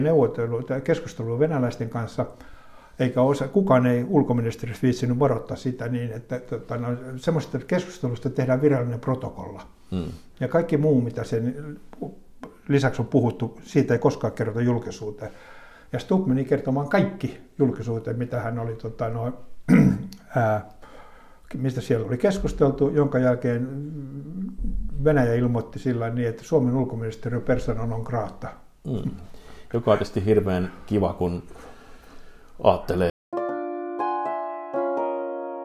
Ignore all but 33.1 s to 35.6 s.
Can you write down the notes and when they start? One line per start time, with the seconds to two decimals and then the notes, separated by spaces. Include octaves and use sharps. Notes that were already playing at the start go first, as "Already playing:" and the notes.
33.33 F4 D5
33.49 D4
33.99 F#5 G#5 C6
34.25 E5
34.74 C#4 F4 B5
34.97 A#4 D#5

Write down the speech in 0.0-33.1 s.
neuvotteluita keskustelua venäläisten kanssa, eikä osa, kukaan ei ulkoministeriössä viitsinyt varoittaa sitä niin, että tota, no, semmoista keskustelusta tehdään virallinen protokolla. Mm. Ja kaikki muu, mitä sen lisäksi on puhuttu, siitä ei koskaan kerrota julkisuuteen. Ja Stubb meni kertomaan kaikki julkisuuteen, mitä hän oli tota, no, ää, mistä siellä oli keskusteltu, jonka jälkeen Venäjä ilmoitti sillä niin, että Suomen ulkoministeriö persona non grata. Mm. Joka on tietysti hirveän kiva, kun ajattelee,